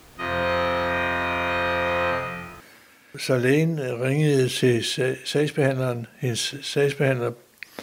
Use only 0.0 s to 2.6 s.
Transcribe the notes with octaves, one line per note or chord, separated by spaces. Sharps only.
F2 C3 D#5